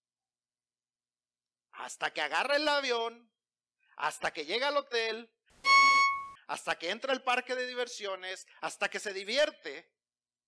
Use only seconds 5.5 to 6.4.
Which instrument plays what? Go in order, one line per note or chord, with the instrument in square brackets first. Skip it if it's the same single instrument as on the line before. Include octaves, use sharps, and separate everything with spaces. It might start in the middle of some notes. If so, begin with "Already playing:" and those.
[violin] C#6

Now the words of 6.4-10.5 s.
hasta que entra al parque de diversiones, hasta que se divierte.